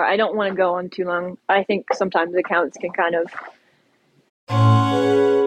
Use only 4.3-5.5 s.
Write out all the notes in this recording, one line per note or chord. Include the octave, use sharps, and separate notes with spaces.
A2 C#4 F#5 C6
G#4 B4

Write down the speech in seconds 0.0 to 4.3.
I don't want to go on too long. I think sometimes accounts can kind of